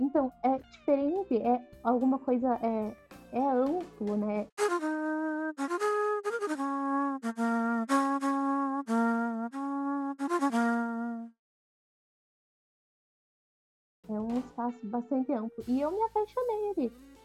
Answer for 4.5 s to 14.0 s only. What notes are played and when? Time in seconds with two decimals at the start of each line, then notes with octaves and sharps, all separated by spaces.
4.59 G#4
4.70 F4
4.81 D#4
5.57 C#4
5.69 F4
5.79 G#4
6.24 G#4
6.31 A#4
6.40 G#4
6.48 D#4
6.57 C#4
7.23 A#3
7.37 A#3
7.89 C#4
8.21 C#4
8.87 A#3
9.52 C#4
10.19 C#4
10.29 F4
10.40 C#4
10.52 A#3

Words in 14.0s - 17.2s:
É um espaço bastante amplo. E eu me apaixonei ali.